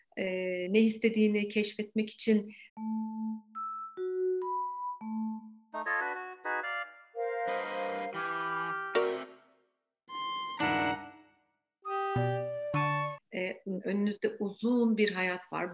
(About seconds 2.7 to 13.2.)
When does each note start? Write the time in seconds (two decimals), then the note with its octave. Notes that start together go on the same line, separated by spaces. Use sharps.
2.77 A3
3.55 E6
3.97 F#4
4.42 B5
5.01 A3
5.74 A3 D#4
5.86 F4 A4 C#5 D#5
6.01 D4 F#4 B4
6.15 F#4
6.45 D#4 F#4 G#4 B4
6.63 D5 F5
7.15 A#4 C5 F5
7.48 G2 B4 D#5
8.14 E3 G4 F6
8.95 A3 C4 F#4 A#4 D5 E5
10.11 C6
10.60 C#2 G2 D#3 D4 E4 F#5 A#5
11.84 G4 D#6
12.16 B2 D5
12.74 D3 A5 C#6 D#7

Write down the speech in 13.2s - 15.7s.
e, önünüzde uzun bir hayat var.